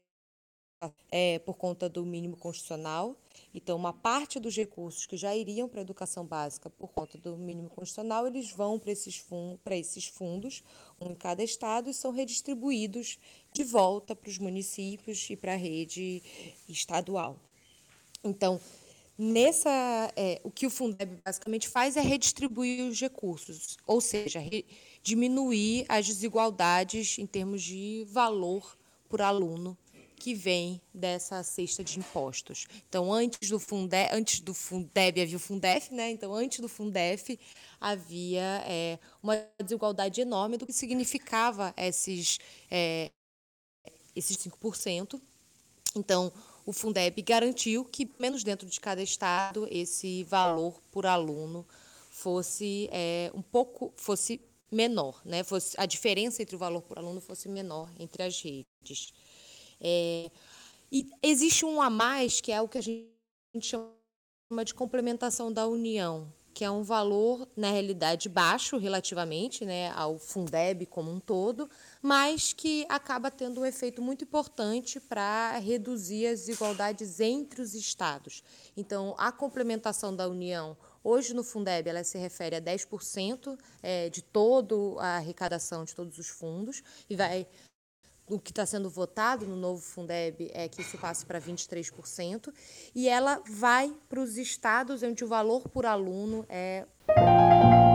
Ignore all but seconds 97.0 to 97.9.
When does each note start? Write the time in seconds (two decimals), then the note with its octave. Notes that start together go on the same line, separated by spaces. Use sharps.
97.09 D#5
97.16 A#1 A#2 F3 F5
97.27 G5
97.38 G#5
97.51 F5
97.60 A#1 A#2 F3 G5
97.72 F5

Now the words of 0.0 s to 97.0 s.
é, por conta do mínimo constitucional. Então, uma parte dos recursos que já iriam para a educação básica por conta do mínimo constitucional, eles vão para esses, fundos, para esses fundos, um em cada estado, e são redistribuídos de volta para os municípios e para a rede estadual. Então, nessa, é, o que o Fundeb basicamente faz é redistribuir os recursos, ou seja, diminuir as desigualdades em termos de valor por aluno que vem dessa cesta de impostos. Então, antes do Fundeb, antes do Fundeb havia o Fundef, né? Então, antes do Fundef havia é, uma desigualdade enorme do que significava esses, é, esses 5%. Então, o Fundeb garantiu que, menos dentro de cada estado, esse valor por aluno fosse é, um pouco fosse menor, né? Fosse, a diferença entre o valor por aluno fosse menor entre as redes. É, e existe um a mais, que é o que a gente chama de complementação da união, que é um valor, na realidade, baixo relativamente né, ao Fundeb como um todo, mas que acaba tendo um efeito muito importante para reduzir as desigualdades entre os estados. Então, a complementação da União, hoje no Fundeb, ela se refere a 10% é, de toda a arrecadação de todos os fundos e vai o que está sendo votado no novo Fundeb é que isso passe para 23%, e ela vai para os estados onde o valor por aluno é